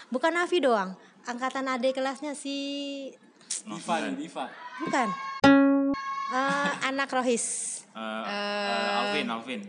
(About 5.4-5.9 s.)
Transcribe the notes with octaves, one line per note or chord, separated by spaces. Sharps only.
C#4